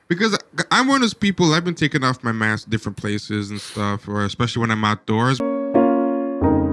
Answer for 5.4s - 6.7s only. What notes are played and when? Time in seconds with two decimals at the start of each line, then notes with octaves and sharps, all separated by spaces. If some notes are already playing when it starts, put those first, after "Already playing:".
Already playing: A#3 C#4 C#5
5.74 A#3 C#4 F4
6.41 F2 C#3 G#3 D#4 A#4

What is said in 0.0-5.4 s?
because I'm one of those people. I've been taking off my mask different places and stuff, or especially when I'm outdoors.